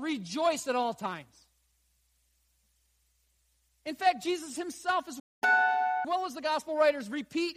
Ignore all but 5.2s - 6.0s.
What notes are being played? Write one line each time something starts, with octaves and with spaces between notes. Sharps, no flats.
F#5 A5